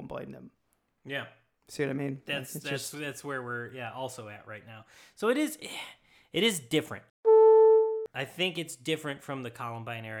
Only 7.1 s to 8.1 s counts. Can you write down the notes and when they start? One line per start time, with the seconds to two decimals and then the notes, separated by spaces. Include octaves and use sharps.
7.26 A4